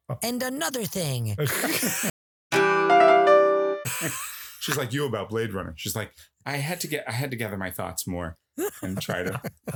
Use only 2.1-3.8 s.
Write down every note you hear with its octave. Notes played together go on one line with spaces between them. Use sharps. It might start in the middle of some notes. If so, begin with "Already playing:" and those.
E3 G3 D4
F5
E5
F5
D5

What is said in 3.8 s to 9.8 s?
she's like you about Blade Runner. She's like, I had to get, I had to gather my thoughts more and try to.